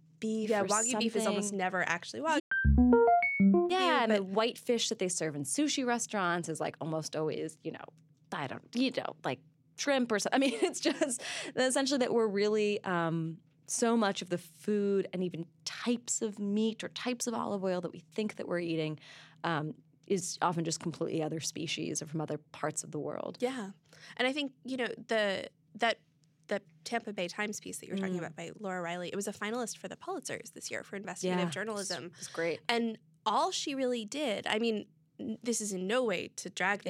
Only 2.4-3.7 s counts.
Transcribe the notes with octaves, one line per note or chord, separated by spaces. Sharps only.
G6
C#2
B3
A#4
F5
C#7
G3
F4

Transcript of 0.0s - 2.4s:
beef? Yeah, wagyu something? beef is almost never actually wagyu.